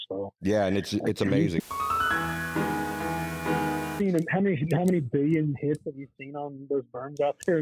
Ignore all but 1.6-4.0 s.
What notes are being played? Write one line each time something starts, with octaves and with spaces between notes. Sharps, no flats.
C#6
D#6
E6
F#6
E2 G#6
D#3 G#3 B3
E2
D#3 G#3 B3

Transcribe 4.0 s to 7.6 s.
Seen, how many how many billion hits have you seen on those berms out there?